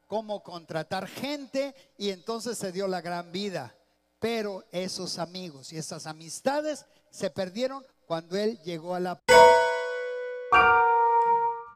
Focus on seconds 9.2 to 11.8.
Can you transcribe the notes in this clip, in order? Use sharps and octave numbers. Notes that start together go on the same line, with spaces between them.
B4 C#5 E5 A#5
A#4 F#5 D6 F6 G6 D7 F7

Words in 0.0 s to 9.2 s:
cómo contratar gente y entonces se dio la gran vida. Pero esos amigos y esas amistades se perdieron cuando él llegó a la